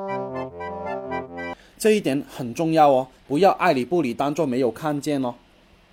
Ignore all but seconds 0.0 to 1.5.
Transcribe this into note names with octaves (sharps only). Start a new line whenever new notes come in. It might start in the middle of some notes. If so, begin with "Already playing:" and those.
Already playing: G3
C3 G5 B5
F2
A5 C6
F2
G5 B5
G3
C3 F5 A5
F2
G5 B5
F2
G5 B5